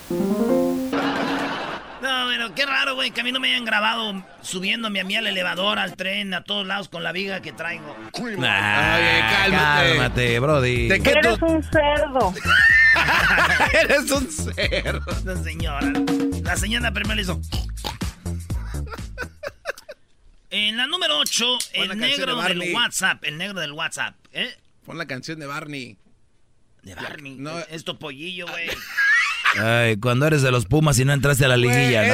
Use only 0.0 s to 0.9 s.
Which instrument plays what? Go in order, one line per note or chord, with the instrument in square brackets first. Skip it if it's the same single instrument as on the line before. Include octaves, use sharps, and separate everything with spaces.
[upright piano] F3
G3
G#3
A#3
[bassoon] F3 [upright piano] C4